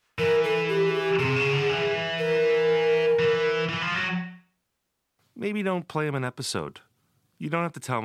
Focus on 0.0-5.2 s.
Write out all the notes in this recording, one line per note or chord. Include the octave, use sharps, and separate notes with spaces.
E3 A#4
A4
G4
G#4
G4
C3 G#4
C#3
D3
E3
A#4
E3
E3
F3
F#3